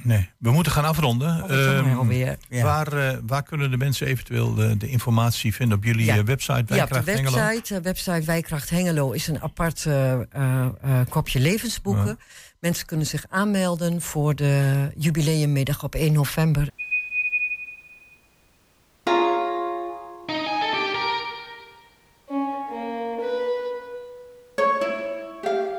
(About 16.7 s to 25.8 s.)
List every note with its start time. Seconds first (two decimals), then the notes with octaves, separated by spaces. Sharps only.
16.79 D#7
19.07 F4 G#4 C#5 A#5
20.29 D#4
20.47 G#5
20.62 A4
20.74 G4
20.95 A#4
22.29 C#4
22.69 A#3
23.21 B4
24.58 C#5
24.81 E4
25.43 G4 F5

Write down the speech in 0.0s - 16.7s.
Nee, we moeten gaan afronden. Um, alweer. Ja. Waar, uh, waar kunnen de mensen eventueel de, de informatie vinden op jullie ja. website? Ja, op de website, website Wijkracht Hengelo is een apart uh, kopje levensboeken. Ja. Mensen kunnen zich aanmelden voor de jubileummiddag op 1 november.